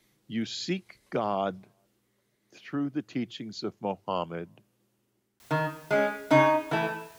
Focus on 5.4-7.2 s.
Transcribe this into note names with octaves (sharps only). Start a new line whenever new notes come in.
D#3
G#3 C#4
C#3 D#4
E3 A3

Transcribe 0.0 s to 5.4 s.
you seek God through the teachings of Muhammad.